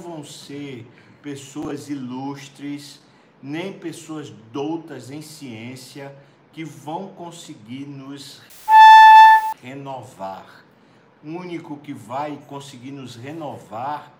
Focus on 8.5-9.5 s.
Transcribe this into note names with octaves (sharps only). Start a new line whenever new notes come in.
A5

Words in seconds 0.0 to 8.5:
vão ser pessoas ilustres, nem pessoas doutas em ciência que vão conseguir nos